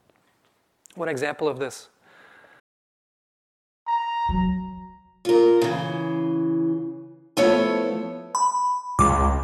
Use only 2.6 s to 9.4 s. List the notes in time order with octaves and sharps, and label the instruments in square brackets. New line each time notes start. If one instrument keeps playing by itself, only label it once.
[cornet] A#5
[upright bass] F#3
[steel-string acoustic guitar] F4 A#4
C#3 E3
F3 A3 B3 E4 A4 C#5
[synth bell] B5
[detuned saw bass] C#2 [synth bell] D6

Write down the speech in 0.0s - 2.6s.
One example of this